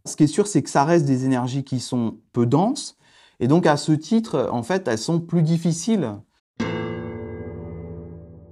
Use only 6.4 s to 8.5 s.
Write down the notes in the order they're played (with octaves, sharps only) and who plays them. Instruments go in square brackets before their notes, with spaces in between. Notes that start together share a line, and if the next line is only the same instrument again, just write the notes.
[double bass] G1 E2 [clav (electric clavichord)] A2 E3 C5 [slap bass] A#3 [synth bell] F4 A4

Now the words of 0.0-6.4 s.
Ce qui est sûr, c'est que ça reste des énergies qui sont peu denses, Et donc à ce titre, en fait, elles sont plus difficiles